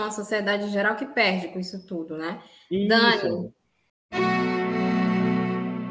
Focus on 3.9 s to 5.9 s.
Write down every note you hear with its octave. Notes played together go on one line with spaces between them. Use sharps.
B2 F#3 A3 F#4
F#4